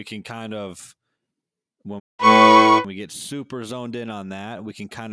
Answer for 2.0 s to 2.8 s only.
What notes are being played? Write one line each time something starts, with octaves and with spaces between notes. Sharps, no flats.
A2 B4 C#6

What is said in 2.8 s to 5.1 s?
we get super zoned in on that we can kind